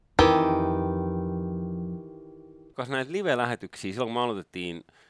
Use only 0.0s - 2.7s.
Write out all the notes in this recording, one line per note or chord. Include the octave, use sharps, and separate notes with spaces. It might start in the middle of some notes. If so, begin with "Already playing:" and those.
F2 D#3 E3 G4